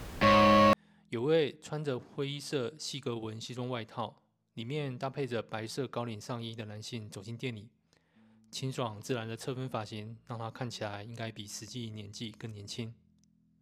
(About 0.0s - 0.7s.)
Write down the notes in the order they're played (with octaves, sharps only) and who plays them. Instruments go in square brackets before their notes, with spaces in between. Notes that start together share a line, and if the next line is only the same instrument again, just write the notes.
[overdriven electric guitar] G#2 [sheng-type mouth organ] C#5